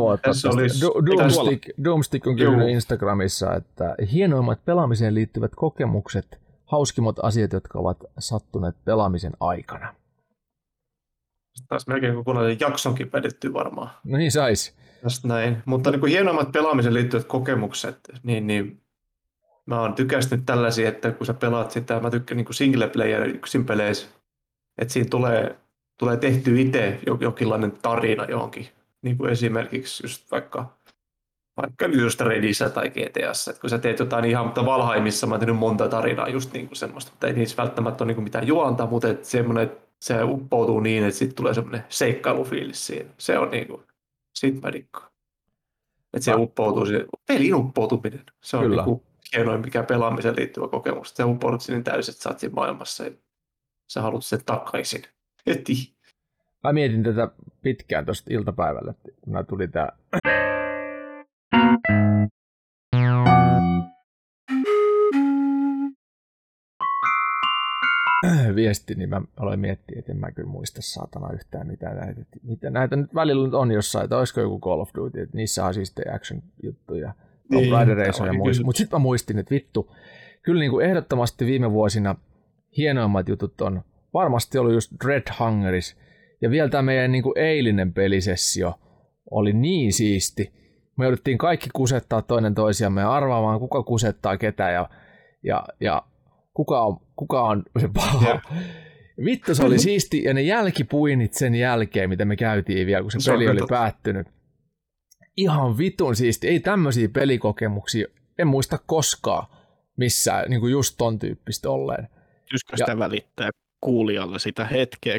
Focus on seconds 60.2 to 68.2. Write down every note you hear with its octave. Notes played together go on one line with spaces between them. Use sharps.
D4 C5 C#5 D#5
A#3 B3 F#4 F5 A#5
G#2 E5
B2
F2 F#5 D6
C4
G#4
C#4
C6 C#6 B6
D#6 E6 F#6 C7 D7
C6 D6 F7
F6 F#6 C7 C#7 F7
B5 C6 E6 F6 E7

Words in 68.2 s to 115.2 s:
viesti, niin mä aloin miettiä, että en mä kyllä muista saatana yhtään mitään näitä. Mitä näitä nyt välillä nyt on jossain, että olisiko joku Call of Duty, että niissä on siis action-juttuja, Tomb Niin, Raider Race ja muista. Mutta sitten mä muistin, että vittu, kyllä niin kuin ehdottomasti viime vuosina hienoimmat jutut on varmasti ollut just Dread Hungeris, ja vielä tämä meidän niin kuin eilinen pelisessio oli niin siisti. Me jouduttiin kaikki kusettaa toinen toisiamme ja arvaamaan, kuka kusettaa ketä ja, ja, ja kuka, on, kuka on se paha. Jep. Vittu se oli siisti ja ne jälkipuinit sen jälkeen, mitä me käytiin vielä, kun se, Se peli oli totta. päättynyt. Ihan vitun siisti. Ei tämmöisiä pelikokemuksia, en muista koskaan missään niin kuin just ton tyyppistä olleen. Ja- sitä välittää kuulijalle sitä hetkeä,